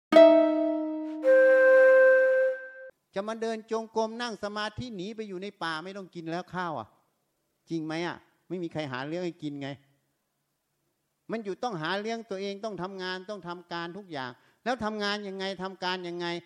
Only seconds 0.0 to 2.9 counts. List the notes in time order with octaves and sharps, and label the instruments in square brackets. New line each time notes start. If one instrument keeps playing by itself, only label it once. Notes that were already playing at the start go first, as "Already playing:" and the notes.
[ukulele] D#4 E5
[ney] C5